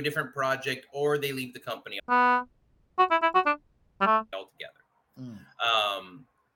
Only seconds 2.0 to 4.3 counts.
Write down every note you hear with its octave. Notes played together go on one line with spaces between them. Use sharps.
B3
F#4
E4
E4
F#4
D4
G3
A3